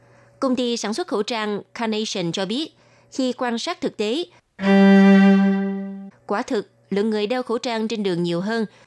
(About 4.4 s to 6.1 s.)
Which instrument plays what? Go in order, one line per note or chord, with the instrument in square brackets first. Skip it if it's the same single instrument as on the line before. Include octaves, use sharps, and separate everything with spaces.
[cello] G3 G4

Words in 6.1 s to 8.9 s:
quả thực lượng người đeo khẩu trang trên đường nhiều hơn,